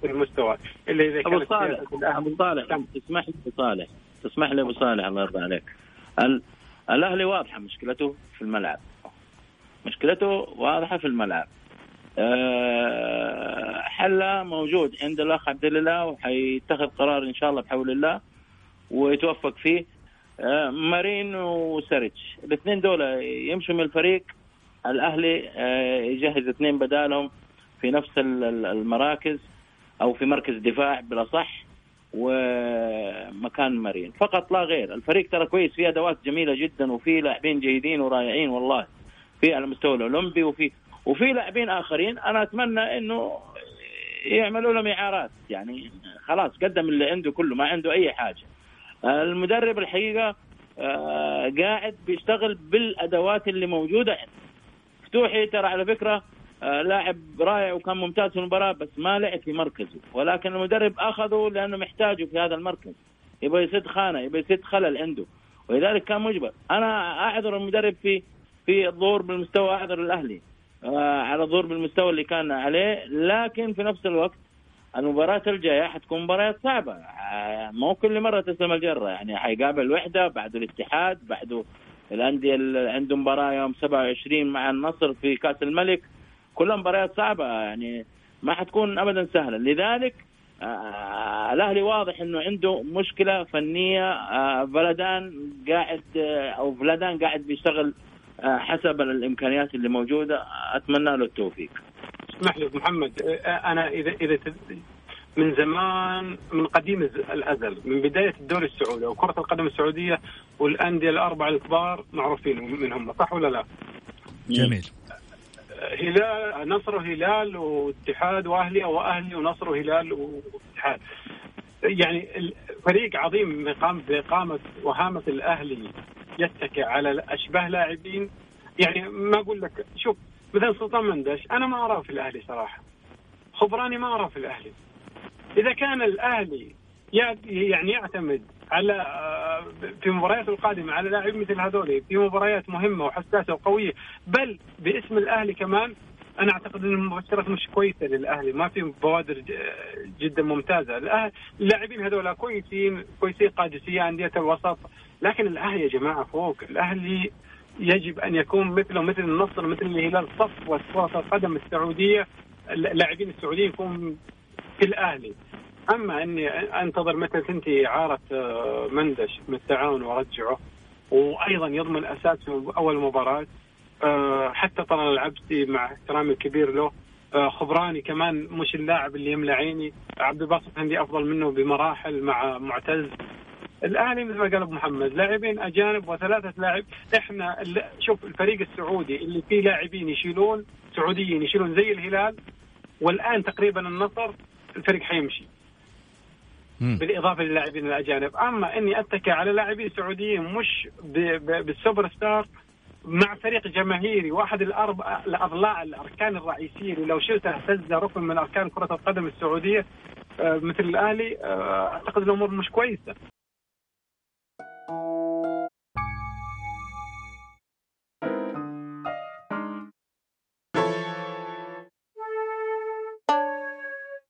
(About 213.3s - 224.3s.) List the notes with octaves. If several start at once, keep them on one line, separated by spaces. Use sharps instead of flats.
F#5
E3
F5
B1 G#2 G#5 D6 C#7
G#3 B3 C4 D#4 E4 A#4
D3 D#6
D5 D#5 F5 D#6
G#3 D4 D#4 C6 D6 F6
E3 F3 E4 A4 C#5
A4
D4 C#5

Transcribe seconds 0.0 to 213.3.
المستوى. إلا إذا أبو صالح أبو صالح تسمح لي أبو صالح. تسمح لي أبو صالح الله يرضى عليك. الأهلي واضحة مشكلته في الملعب. مشكلته واضحة في الملعب. حلها موجود عند الأخ عبد الله وحيتخذ قرار إن شاء الله بحول الله ويتوفق فيه. أه مارين وسرج الاثنين دول يمشوا من الفريق. الأهلي أه يجهز اثنين بدالهم في نفس المراكز أو في مركز دفاع بالاصح ومكان مارين. فقط لا غير. الفريق ترى كويس فيه أدوات جميلة جدا وفيه لاعبين جيدين ورائعين والله في على المستوى الأولمبي وفي وفي لاعبين آخرين أنا أتمنى إنه يعملوا لهم إعارات. يعني خلاص قدم اللي عنده كله ما عنده أي حاجة. المدرب الحقيقة آه، قاعد بيشتغل بالأدوات اللي موجودة عنده. فتوحي ترى على فكرة آه، لاعب رائع وكان ممتاز في المباراة بس ما لعب في مركزه. ولكن المدرب أخذه لأنه محتاجه في هذا المركز. يبغى يسد خانة يبغى يسد خلل عنده. ولذلك كان مجبر. أنا أعذر المدرب في في الظهور بالمستوى أعذر الأهلي. على الظهور بالمستوى اللي كان عليه لكن في نفس الوقت المباراة الجاية حتكون مباريات صعبة. آه، مو كل مرة تسلم الجرة يعني حيقابل الوحدة بعده الاتحاد بعده الأندية اللي عندهم مباراة يوم 27 مع النصر في كأس الملك. كلها مباريات صعبة يعني ما حتكون أبدا سهلة. لذلك آه الأهلي واضح إنه عنده مشكلة فنية. آه فلدان قاعد آه أو فلدان قاعد بيشتغل آه حسب الإمكانيات اللي موجودة أتمنى له التوفيق. اسمح لي أبو محمد آه، أنا اذا إذا من زمان من قديم الأزل من بداية الدوري السعودي وكره القدم السعودية والأندية الأربعة الكبار معروفين منهم صح ولا لا؟ جميل هلال نصر وهلال واتحاد وأهلي أو أهلي ونصر وهلال واتحاد يعني الفريق عظيم بقام- بقامه وهامة الأهلي يتكئ على اشباه لاعبين. يعني ما أقول لك شوف مثلا سلطان مندش أنا ما أراه في الأهلي صراحة. خبراني ما أراه في الأهلي. إذا كان الأهلي يع- يعني يعتمد على آه، في مبارياته القادمة على لاعبين مثل هذول في مباريات مهمة وحساسة وقوية بل باسم الأهلي كمان أنا أعتقد إن المبشرات مش كويسة للأهلي. ما في بوادر جدا ممتازة. اللاعبين هذول كويسين كويسين قادسية أندية الوسط. لكن الاهلي يا جماعة فوق الاهلي يجب أن يكون مثله مثل النصر مثل الهلال. صفوه كره القدم السعودية اللاعبين السعوديين يكون في الأهلي. أما أني أنتظر متى تنتهي إعارة آه، مندش من التعاون وأرجعه. وأيضا يضمن أساس في أول مباراة آه، حتى طلال العبسي مع احترامي الكبير له. آه، خبراني كمان مش اللاعب اللي يملى عيني. عبد الباسط عندي أفضل منه بمراحل مع معتز. الأهلي مثل ما قال أبو محمد لاعبين أجانب وثلاثة لاعب. إحنا شوف الفريق السعودي اللي فيه لاعبين يشيلون سعوديين يشيلون زي الهلال والآن تقريبا النصر الفريق حيمشي. مم. بالإضافة للاعبين الأجانب، أما إني أتكي على لاعبين سعوديين مش بالسوبر ستار مع فريق جماهيري واحد الاربع الأضلاع الأركان الرئيسية اللي لو شلته اهتز ركن من أركان كرة القدم السعودية آه، مثل الأهلي آه، أعتقد الأمور مش كويسة،